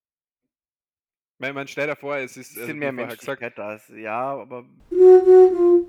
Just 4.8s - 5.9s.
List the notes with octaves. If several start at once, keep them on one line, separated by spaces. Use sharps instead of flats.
F4
F#4
F#4
F4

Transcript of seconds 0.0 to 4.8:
Man, man stell dir vor, es ist, Es also sind mehr gesagt, Menschlichkeit da. Ist, ja, aber